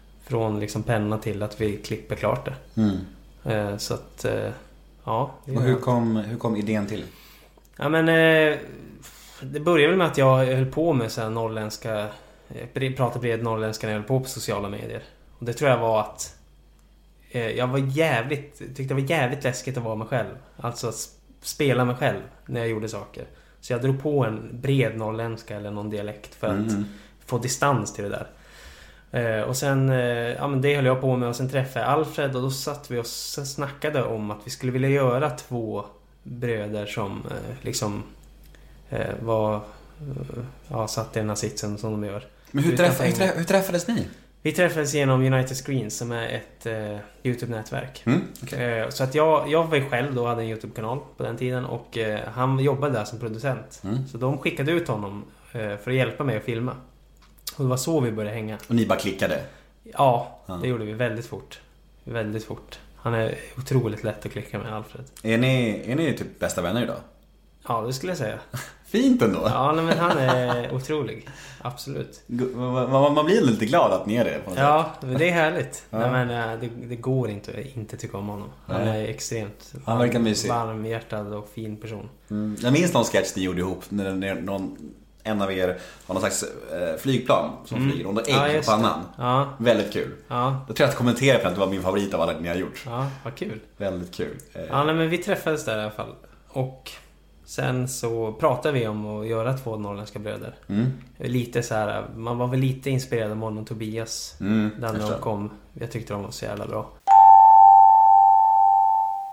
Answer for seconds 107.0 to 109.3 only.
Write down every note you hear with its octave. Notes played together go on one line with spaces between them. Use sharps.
G5 A5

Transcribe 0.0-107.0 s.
från liksom penna till att vi klipper klart det. Mm. Eh, så att, eh, ja. Och hur kom, hur kom idén till? Ja men Det började väl med att jag höll på med så här norrländska eh, bre- Prata bred norrländska när jag höll på på sociala medier. Och det tror jag var att eh, Jag var jävligt Tyckte det var jävligt läskigt att vara mig själv. Alltså s- spela mig själv när jag gjorde saker. Så jag drog på en bred norrländska eller någon dialekt för att Mm. få distans till det där. Eh, och sen, eh, ja men det höll jag på med och sen träffade jag Alfred och då satt vi och snackade om att vi skulle vilja göra två bröder som eh, liksom var, eh, ja satt i den här sitsen som de gör. Men hur, träff, hur, träff, hur träffades ni? Vi träffades genom United Screens som är ett eh, YouTube-nätverk. Mm, okej. Eh, Så att jag, jag var själv då, hade en YouTube-kanal på den tiden och eh, han jobbade där som producent. Mm. Så de skickade ut honom eh, för att hjälpa mig att filma. Och det var så vi började hänga. Och ni bara klickade? Ja, Ja. det gjorde vi väldigt fort. Väldigt fort. Han är otroligt lätt att klicka med, Alfred. Är ni, är ni typ bästa vänner idag? Ja, det skulle jag säga. Fint ändå! Ja, nej, men han är otrolig. Absolut. Man, man, man blir lite glad att ni är det på något sätt. Ja, men det är härligt. Ja. Nej, men, eh, det, det går inte att inte tycka om honom. Han Nej. är extremt Han verkar mysig. varmhjärtad och fin person. Mm. Jag minns någon sketch ni gjorde ihop när, när någon, en av er har någon slags eh, flygplan som flyger och då ägg Mm. Ja, på pannan. Ja, Väldigt kul. ja, Då tror jag att kommentera på att det var min favorit av alla ni har gjort. ja, vad kul. Väldigt kul. Eh, Ja, nej, men vi träffades där i alla fall. Och sen så pratade vi om att göra två norrländska bröder. Mm. Lite så här, man var väl lite inspirerad av Mon och Tobias. Mm, när de kom. Jag tyckte de var så jävla bra.